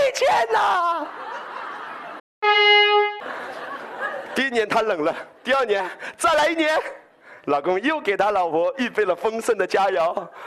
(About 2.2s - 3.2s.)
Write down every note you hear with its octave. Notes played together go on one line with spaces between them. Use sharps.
G#4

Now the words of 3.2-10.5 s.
第一年他冷了，第二年再来一年。老公又给他老婆预备了丰盛的佳肴，